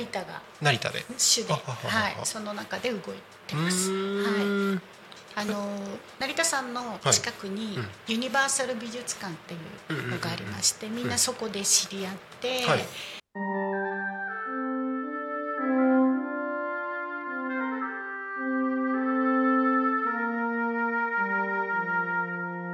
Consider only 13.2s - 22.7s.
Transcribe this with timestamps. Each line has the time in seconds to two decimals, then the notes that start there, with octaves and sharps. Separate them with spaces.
13.35 G3 A#5
13.54 A5
13.73 G5
13.85 A5
13.91 G5
14.10 G5
14.29 A4
14.47 C4
15.03 D4
15.59 C4 E4
15.78 F4
16.15 D4 F4
17.27 C4
17.49 C5
17.61 A#4
17.71 A4
17.82 G4
18.39 C4
18.94 A4
20.06 A#3 A#4
21.18 G3
21.73 F3
22.30 A#4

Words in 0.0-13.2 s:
成田が成田で。主で、あははははい、その中で動いてうます。はいあの成田さんの近くにうん。ユニバーサル美術館っていうのがありましてみんなそこで知り合ってはい。